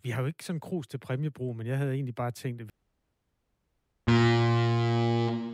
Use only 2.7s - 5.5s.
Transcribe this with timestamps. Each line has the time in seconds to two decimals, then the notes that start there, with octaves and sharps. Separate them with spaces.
4.08 A#2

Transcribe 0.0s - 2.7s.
Vi har jo ikke sådan krus til præmiebrug, men jeg havde egentlig bare tænkt, at